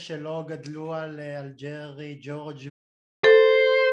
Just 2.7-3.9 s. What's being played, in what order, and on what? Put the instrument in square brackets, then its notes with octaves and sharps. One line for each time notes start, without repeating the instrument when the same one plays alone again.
[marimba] A4 [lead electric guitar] C5